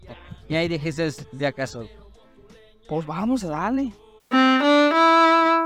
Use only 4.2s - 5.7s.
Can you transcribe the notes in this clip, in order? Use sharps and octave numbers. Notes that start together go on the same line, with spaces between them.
C4
D4
E4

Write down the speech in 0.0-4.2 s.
Y ahí dijiste, de acaso, Pues vamos a darle.